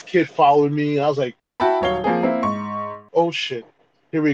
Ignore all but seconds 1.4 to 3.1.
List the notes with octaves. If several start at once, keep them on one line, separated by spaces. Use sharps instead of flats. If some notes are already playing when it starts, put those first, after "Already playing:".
E4 F#4 E5 G5 A5 B5
D#1 F#3 C#5 F5 G7
F3 A#3 C4 G#4
A#3 C4 E4
G#2 C#6